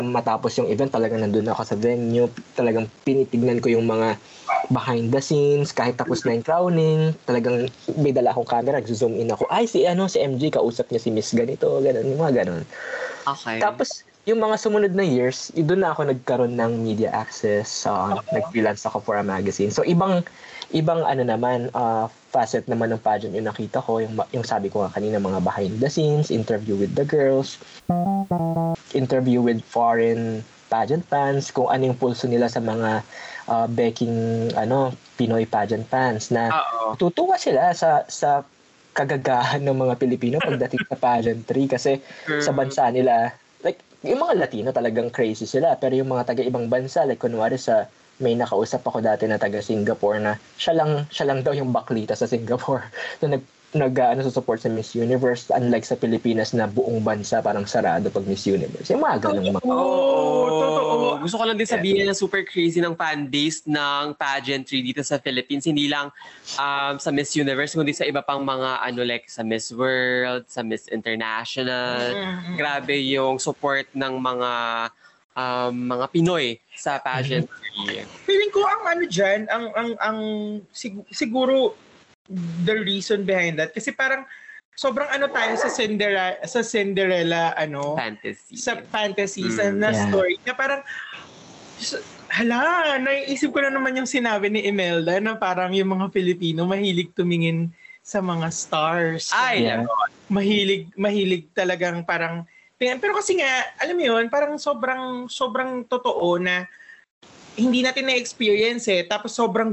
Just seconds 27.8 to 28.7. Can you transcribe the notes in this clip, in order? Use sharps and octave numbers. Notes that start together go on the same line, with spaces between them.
F3
G3
F3
E3
E3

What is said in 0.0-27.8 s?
matapos yung event, talagang nandun ako sa venue. Talagang pinitignan ko yung mga behind the scenes, kahit tapos na yung crowning, talagang may dala akong camera, zoom in ako. Ay, si ano, si MJ, kausap niya si Miss ganito, ganun, yung mga ganun. Okay. Tapos, yung mga sumunod na years, doon na ako nagkaroon ng media access. Uh, Nag-freelance ako for a magazine. So, ibang, ibang ano naman, uh, facet naman ng pageant yung nakita ko. Yung, yung sabi ko nga kanina, mga behind the scenes, interview with the girls,